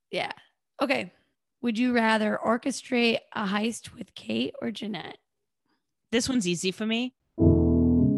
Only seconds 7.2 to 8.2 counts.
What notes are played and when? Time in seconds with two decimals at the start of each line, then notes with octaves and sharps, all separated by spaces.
7.38 E1 E2 B2 A3 E4
7.98 C#3 G#3